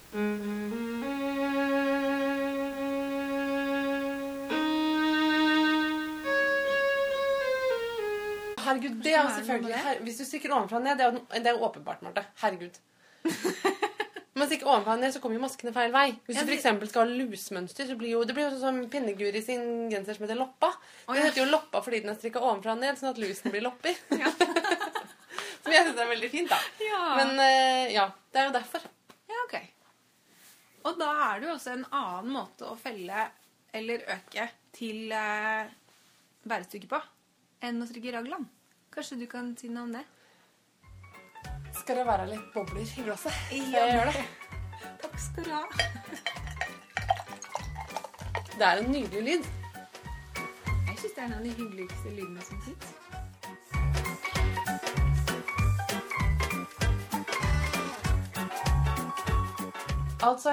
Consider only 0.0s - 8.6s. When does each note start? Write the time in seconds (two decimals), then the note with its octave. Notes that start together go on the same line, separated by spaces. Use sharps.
0.13 G#3
0.42 G#3
0.72 A#3
1.01 C#4
2.76 C#4
4.49 D#4
6.25 C#5
6.68 C#5
7.11 C#5
7.41 C5
7.70 A#4
7.99 G#4